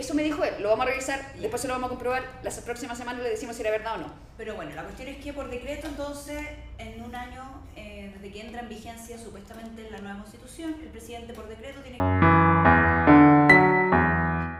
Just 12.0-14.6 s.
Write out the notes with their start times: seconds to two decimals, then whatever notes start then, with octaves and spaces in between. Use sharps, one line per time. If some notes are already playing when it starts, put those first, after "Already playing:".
Already playing: F#2
12.22 E3
12.65 E2
13.07 D3
13.49 F#3 B6
13.92 E2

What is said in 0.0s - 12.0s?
Eso me dijo él, lo vamos a revisar, Ya. después se lo vamos a comprobar, la próxima semana le decimos si era verdad o no. Pero bueno, la cuestión es que por decreto entonces, en un año, eh, desde que entra en vigencia supuestamente la nueva constitución, el presidente por decreto tiene